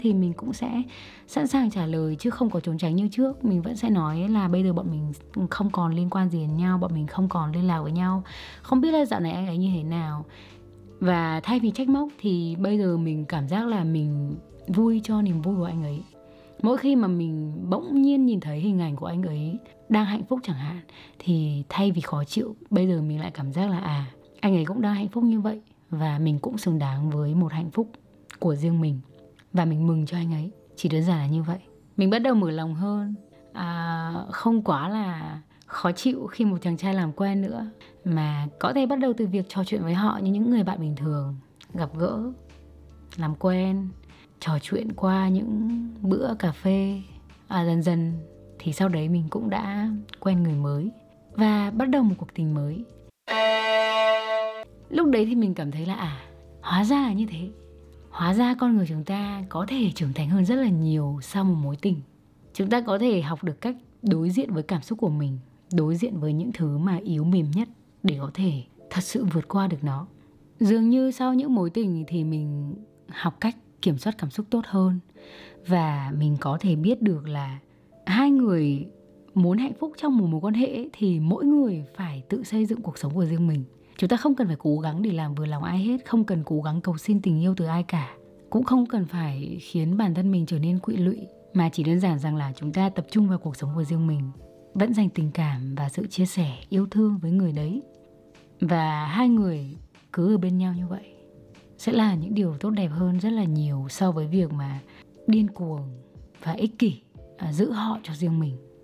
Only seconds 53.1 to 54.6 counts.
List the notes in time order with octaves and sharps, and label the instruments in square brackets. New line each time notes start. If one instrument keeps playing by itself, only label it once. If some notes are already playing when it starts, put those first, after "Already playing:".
[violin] A3 E5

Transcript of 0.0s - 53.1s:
Thì mình cũng sẽ sẵn sàng trả lời chứ không có trốn tránh như trước. Mình vẫn sẽ nói là bây giờ bọn mình không còn liên quan gì đến nhau, bọn mình không còn liên lạc với nhau. Không biết là dạo này anh ấy như thế nào. Và thay vì trách móc thì bây giờ mình cảm giác là mình vui cho niềm vui của anh ấy mỗi khi mà mình bỗng nhiên nhìn thấy hình ảnh của anh ấy đang hạnh phúc chẳng hạn thì thay vì khó chịu bây giờ mình lại cảm giác là à anh ấy cũng đang hạnh phúc như vậy và mình cũng xứng đáng với một hạnh phúc của riêng mình. Và mình mừng cho anh ấy chỉ đơn giản là như vậy. Mình bắt đầu mở lòng hơn. À, không quá là khó chịu khi một chàng trai làm quen nữa mà có thể bắt đầu từ việc trò chuyện với họ như những người bạn bình thường gặp gỡ làm quen trò chuyện qua những bữa cà phê. À, dần dần thì sau đấy mình cũng đã quen người mới và bắt đầu một cuộc tình mới.